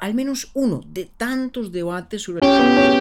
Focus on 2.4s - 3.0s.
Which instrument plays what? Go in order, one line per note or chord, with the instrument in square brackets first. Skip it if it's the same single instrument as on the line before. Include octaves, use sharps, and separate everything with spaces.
[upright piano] C#4 [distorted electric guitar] G4
[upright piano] B3
C#4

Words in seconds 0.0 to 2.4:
al menos uno de tantos debates sobre